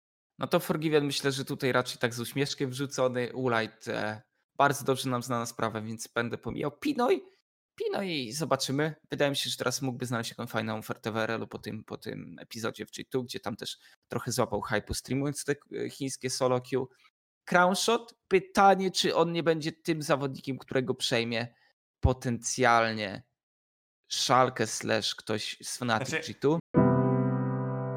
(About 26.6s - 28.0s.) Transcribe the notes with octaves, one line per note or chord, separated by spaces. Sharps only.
C3 G3 B3